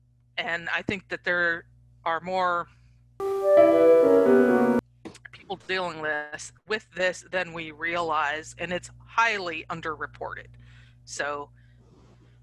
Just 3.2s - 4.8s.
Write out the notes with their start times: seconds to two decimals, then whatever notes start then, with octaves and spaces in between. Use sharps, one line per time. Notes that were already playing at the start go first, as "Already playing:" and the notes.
Already playing: G4
3.42 D5
3.57 E4
3.72 B4
4.02 C#4 A#4
4.25 B3 G4
4.47 A#3 F#4